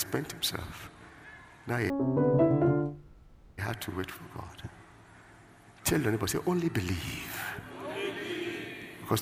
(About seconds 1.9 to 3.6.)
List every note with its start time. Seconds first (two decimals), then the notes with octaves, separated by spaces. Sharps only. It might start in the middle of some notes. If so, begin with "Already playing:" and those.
Already playing: C#4
1.99 C3
2.16 D3 B3 B4
2.33 D3
2.39 E4 E5
2.50 D3
2.61 F4 F5
2.67 D3